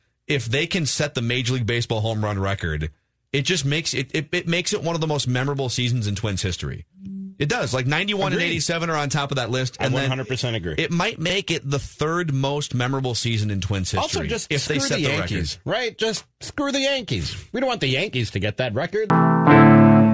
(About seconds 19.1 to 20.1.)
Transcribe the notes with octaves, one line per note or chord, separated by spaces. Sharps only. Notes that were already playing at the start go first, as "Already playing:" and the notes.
Already playing: C3 E3 A3
A2 D3 C4 E4 A4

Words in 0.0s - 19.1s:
If they can set the Major League Baseball home run record, it just makes it, it it makes it one of the most memorable seasons in Twins history. It does. Like 91 and 87 are on top of that list. I And then 100% agree. It might make it the third most memorable season in Twins history. Also, just if screw they set the the, Yankees, record. right? Just screw the Yankees. We don't want the Yankees to get that record.